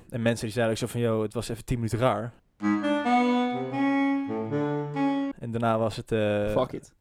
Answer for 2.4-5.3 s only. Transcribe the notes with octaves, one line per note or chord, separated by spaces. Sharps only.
G#2
D4
B3
C3
C#4
A2
D3
C#4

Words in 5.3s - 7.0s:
En daarna was het eh, Fuck it.